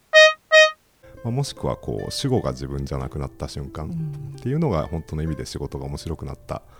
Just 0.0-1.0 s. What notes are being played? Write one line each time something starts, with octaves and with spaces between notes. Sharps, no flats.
D#5
D#5